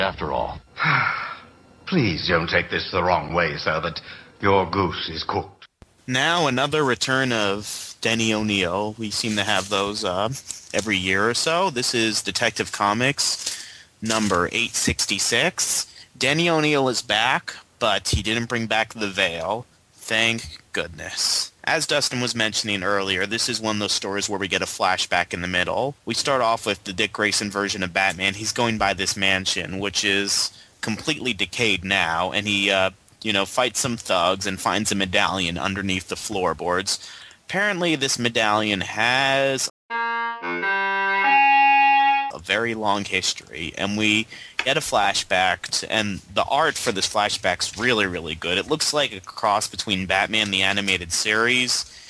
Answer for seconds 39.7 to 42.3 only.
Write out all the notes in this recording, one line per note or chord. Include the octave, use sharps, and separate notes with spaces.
A#3
F2
G3
C#4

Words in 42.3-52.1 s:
a very long history, and we get a flashback, to, and the art for this flashback's really, really good. It looks like a cross between Batman the Animated Series